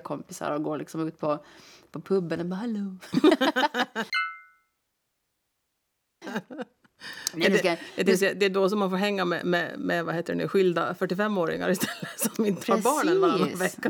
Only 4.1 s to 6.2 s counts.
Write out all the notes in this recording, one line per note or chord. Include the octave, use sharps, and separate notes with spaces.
E6 F#6 C7